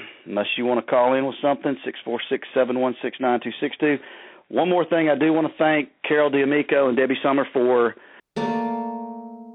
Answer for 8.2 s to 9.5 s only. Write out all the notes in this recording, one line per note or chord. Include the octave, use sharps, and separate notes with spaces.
A3 A#3 D5